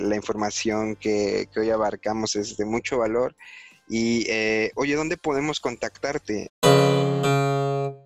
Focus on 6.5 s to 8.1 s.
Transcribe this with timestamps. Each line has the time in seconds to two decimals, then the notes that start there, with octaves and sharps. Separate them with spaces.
6.63 F2 C#3 B4
7.24 C#3